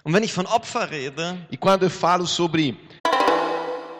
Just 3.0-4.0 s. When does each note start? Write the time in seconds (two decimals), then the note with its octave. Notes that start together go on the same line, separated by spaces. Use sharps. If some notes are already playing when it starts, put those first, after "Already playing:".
3.05 E4
3.13 C4
3.20 G3
3.28 E3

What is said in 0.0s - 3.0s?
Und wenn ich von Opfer rede, E quando eu falo sobre